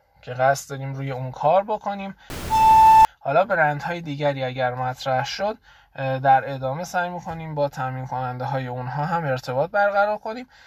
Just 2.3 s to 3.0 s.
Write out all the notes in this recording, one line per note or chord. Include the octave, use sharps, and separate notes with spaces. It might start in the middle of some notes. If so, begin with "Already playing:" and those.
A5